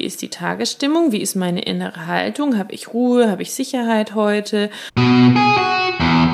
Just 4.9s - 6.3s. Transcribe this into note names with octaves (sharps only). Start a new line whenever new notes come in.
B2
G#4
F#4
E2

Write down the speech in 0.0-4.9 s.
wie ist die Tagesstimmung, wie ist meine innere Haltung, habe ich Ruhe, habe ich Sicherheit heute,